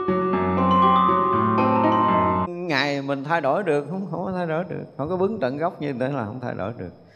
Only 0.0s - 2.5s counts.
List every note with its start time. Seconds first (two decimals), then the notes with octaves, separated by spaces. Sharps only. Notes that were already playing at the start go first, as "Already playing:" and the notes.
Already playing: F#4 D6
0.08 F#3
0.33 F#2
0.57 C4 C6
0.71 C6
0.82 G4 D6
0.96 D#6
1.08 F#3
1.33 A2
1.58 C4 A5
1.76 A#5
1.84 D#4
1.92 C6
2.08 F#2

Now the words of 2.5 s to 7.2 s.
ngày mình thay đổi được, không không có thay đổi được. Không có bứng tận gốc như thế là không thay đổi được.